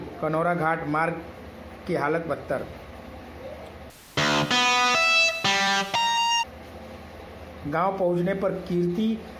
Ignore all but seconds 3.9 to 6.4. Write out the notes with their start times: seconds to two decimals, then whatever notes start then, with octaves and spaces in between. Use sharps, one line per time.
4.18 D2
4.51 B3
4.95 E5
5.45 G3
5.95 A#5